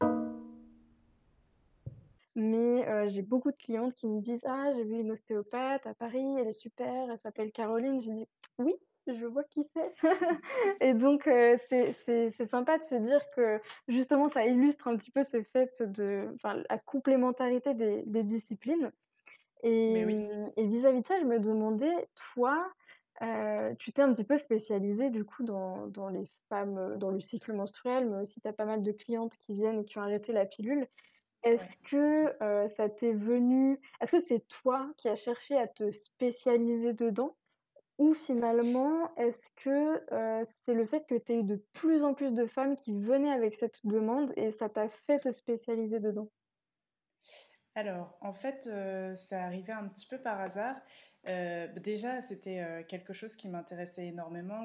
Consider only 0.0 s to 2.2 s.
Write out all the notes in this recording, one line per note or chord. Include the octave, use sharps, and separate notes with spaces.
A#3 D#4 B4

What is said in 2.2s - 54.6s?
Mais euh, j'ai beaucoup de clientes qui me disent Ah, j'ai vu une ostéopathe à Paris, elle est super, elle s'appelle Caroline. Je dis Oui, je vois qui c'est. et donc, euh, c'est sympa de se dire que justement, ça illustre un petit peu ce fait de la complémentarité des, des disciplines. Et vis-à-vis -vis de ça, je me demandais, toi, euh, tu t'es un petit peu spécialisée du coup dans, dans, les femmes, euh, dans le cycle menstruel, mais aussi tu as pas mal de clientes qui viennent et qui ont arrêté la pilule. Est-ce que euh, ça t'est venu, est-ce que c'est toi qui as cherché à te spécialiser dedans? Ou finalement est-ce que c'est le fait que tu aies eu de plus en plus de femmes qui venaient avec cette demande et ça t'a fait te spécialiser dedans? Alors, en fait, ça arrivait un petit peu par hasard. Euh, déjà, c'était euh, quelque chose qui m'intéressait énormément.